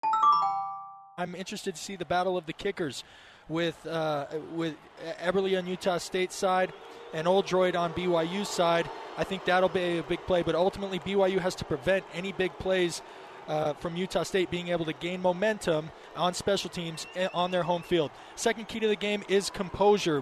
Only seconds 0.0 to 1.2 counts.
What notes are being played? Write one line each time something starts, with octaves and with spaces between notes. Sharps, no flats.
A5
E6
D6
B5
G5